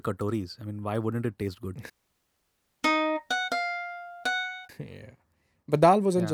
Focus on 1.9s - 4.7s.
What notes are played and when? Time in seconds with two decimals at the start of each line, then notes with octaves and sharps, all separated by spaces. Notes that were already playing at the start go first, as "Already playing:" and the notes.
2.84 D#4
3.30 F#5
3.52 F5
4.25 F#5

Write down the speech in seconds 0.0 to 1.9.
katoris. I mean, why wouldn't it taste good?